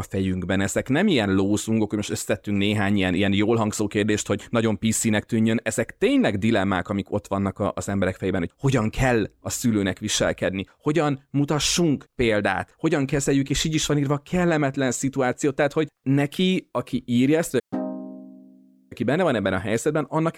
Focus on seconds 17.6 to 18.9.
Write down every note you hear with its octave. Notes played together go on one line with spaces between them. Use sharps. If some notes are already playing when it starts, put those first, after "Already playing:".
G3 C4 D#4